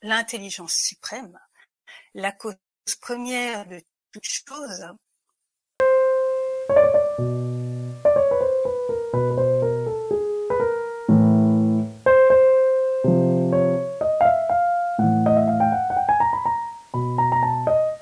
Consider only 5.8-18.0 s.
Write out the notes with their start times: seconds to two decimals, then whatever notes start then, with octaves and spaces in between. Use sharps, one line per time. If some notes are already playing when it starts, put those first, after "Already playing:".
Already playing: C5
6.69 C#5
6.76 D5
6.83 C#5
6.94 D5
7.18 B2
8.05 D5
8.16 C#5
8.31 B4
8.41 C5
8.65 B4
8.89 A#4
9.13 B2 B4
9.30 B4
9.38 C5
9.62 A#4
9.86 A4
10.11 G#4
10.50 B4
10.60 A#4
11.09 A2 E3
12.06 C5
12.30 C5
13.04 C3 F3
13.52 C#5
14.01 D#5
14.21 F5
14.25 E5
14.49 F5
14.98 A2 E3 F#5
15.26 D#5
15.37 E5
15.48 F5
15.60 G5
15.72 F#5
15.90 F#5
15.97 G5
16.09 G#5
16.20 A#5
16.33 B5
16.45 A#5
16.94 B2 B5
17.18 A#5
17.32 A#5
17.43 A5
17.67 D#5